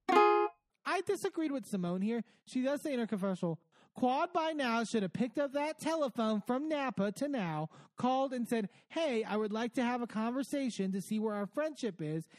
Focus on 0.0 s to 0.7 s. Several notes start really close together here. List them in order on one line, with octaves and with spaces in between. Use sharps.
F#4 F4 G#4